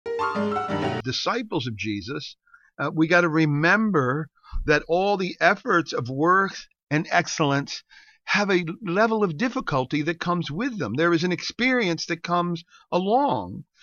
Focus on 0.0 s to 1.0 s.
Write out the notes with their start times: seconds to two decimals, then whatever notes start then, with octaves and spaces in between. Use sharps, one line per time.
0.06 A#4
0.19 A5 C6 C#6 D#6 F6
0.35 G#2 G#3 D5
0.52 F#5 E6
0.68 G2 D#3 G3
0.82 B1 F#3 A3 F#4 F7